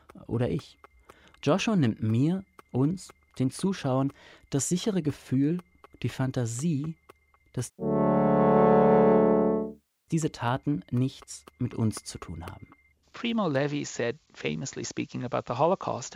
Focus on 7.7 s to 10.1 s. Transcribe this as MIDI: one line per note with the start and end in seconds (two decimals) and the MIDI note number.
7.82 9.72 38
7.82 9.72 50
7.82 9.72 54
7.82 9.72 56
7.82 9.72 57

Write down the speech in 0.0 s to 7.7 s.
oder ich. Joshua nimmt mir, uns, den Zuschauern, das sichere Gefühl, die Fantasie, dass